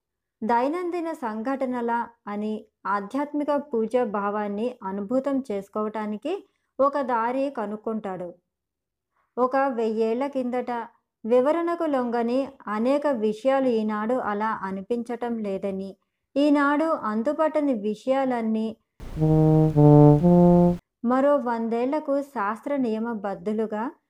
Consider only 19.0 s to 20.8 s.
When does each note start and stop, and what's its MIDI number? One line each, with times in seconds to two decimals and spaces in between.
19.18 19.67 51
19.73 20.14 50
20.22 20.69 53